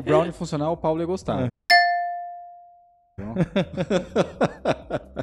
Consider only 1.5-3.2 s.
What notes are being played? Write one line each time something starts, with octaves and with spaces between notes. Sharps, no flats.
F5 A6